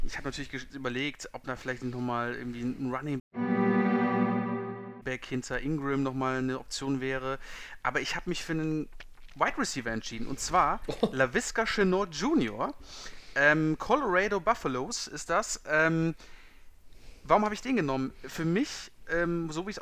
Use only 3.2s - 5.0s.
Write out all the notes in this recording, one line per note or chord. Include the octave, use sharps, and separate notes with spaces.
A#2 F#3 G3 B3 G4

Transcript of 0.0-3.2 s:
ich habe natürlich überlegt, ob da vielleicht nochmal irgendwie ein Running